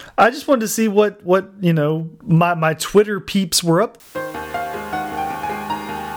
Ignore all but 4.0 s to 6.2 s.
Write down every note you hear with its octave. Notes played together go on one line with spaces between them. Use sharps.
D#3 C5
D#2
D#2 F5
G#3
D#3 F#5
D#2
G5
D#2
G#5
G#3
D#3 A#5
D#2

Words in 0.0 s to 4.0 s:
I just wanted to see what what you know my my Twitter peeps were up